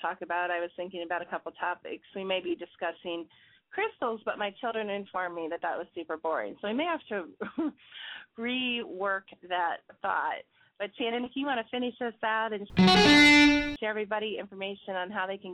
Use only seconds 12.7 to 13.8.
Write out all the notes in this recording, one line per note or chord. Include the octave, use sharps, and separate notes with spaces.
F#3
F#4
G#4
D4